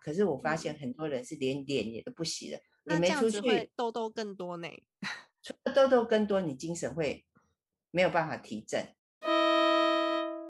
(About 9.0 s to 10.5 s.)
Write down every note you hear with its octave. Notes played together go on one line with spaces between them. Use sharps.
E4 D#5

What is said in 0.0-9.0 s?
可是我发现很多人是连脸也都不洗了。你没出去，痘痘更多呢。痘痘更多，你精神会没有办法提振。